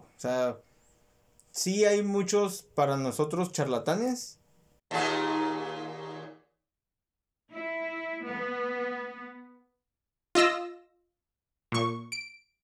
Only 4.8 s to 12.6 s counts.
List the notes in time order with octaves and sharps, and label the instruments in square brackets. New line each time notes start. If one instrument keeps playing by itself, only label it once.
[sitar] D#2 A#2 G#4
[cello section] E4
B3
[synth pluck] F4 D#5 E6 A#6
A#2 C#6
D7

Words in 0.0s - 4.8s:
O sea, sí hay muchos para nosotros charlatanes.